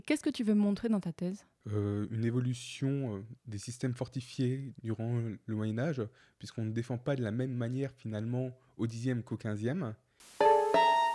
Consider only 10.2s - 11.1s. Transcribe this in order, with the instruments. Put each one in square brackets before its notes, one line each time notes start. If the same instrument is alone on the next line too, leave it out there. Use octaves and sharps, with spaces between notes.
[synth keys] G#4 A4 [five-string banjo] D5 [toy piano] A5
[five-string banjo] E5 [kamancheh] A#5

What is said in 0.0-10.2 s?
qu'est-ce que tu veux montrer dans ta thèse? Euh, Une évolution euh, des systèmes fortifiés durant le Moyen Âge, puisqu'on ne défend pas de la même manière finalement au 10e qu'au 15e.